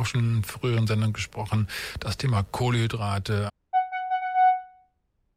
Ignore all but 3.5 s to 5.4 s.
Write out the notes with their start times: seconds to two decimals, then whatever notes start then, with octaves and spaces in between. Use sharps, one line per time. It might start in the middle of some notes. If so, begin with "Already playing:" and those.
3.73 F#5
3.92 F#5
4.10 F#5
4.22 F#5
4.34 F#5